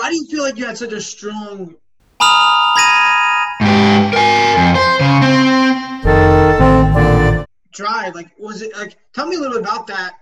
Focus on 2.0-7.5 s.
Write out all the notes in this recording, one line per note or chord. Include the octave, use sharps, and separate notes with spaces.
G#5 A#5 B5 D#6 F6 F7
B5 G#6 A#6 D#7
G#2 G4
A#4 G#5
F2
C5
C#3
C4
F1 D#3 A4
A1 D#3 C4
A#2 D3 D5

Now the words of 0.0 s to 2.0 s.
Why do you feel like you had such a strong